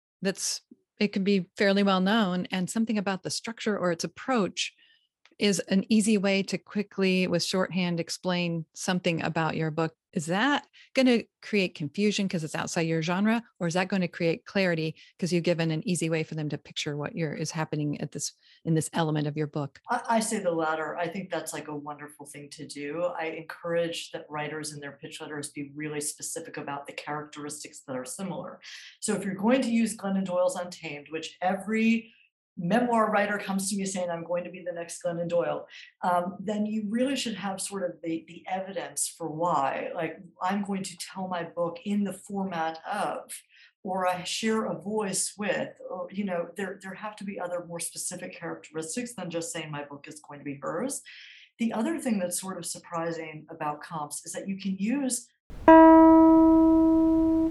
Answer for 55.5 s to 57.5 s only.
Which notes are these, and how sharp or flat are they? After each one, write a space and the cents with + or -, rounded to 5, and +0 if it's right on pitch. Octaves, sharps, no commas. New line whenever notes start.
E4 -35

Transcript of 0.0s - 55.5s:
that's it can be fairly well known and something about the structure or its approach is an easy way to quickly with shorthand explain something about your book. Is that going to create confusion because it's outside your genre or is that going to create clarity because you've given an easy way for them to picture what you're is happening at this in this element of your book? I, I say the latter. I think that's like a wonderful thing to do. I encourage that writers in their pitch letters be really specific about the characteristics that are similar. So if you're going to use glennon doyle's untamed which every memoir writer comes to me saying i'm going to be the next glennon doyle um, then you really should have sort of the, the evidence for why. Like i'm going to tell my book in the format of or i share a voice with or you know there, there have to be other more specific characteristics than just saying my book is going to be hers. The other thing that's sort of surprising about comps is that you can use